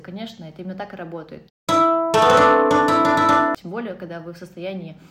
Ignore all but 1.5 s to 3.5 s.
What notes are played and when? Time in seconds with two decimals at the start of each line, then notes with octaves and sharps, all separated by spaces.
1.69 E4
2.14 A3
2.22 B3
2.30 C4
2.37 D4
2.71 D4
2.88 E4
3.05 D4
3.17 E4
3.29 D4